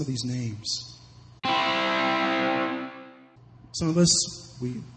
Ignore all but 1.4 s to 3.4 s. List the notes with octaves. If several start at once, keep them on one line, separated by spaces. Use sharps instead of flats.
C4 E4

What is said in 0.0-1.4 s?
of these names.